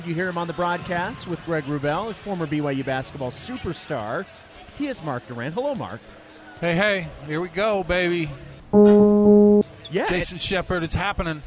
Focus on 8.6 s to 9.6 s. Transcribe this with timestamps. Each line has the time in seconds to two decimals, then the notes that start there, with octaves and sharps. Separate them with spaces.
8.73 G#3
8.99 G#3
9.25 G#3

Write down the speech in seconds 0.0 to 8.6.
You hear him on the broadcast with Greg Wrubell, a former BYU basketball superstar. He is Mark Durrant. Hello, Mark. Hey, hey, here we go, baby.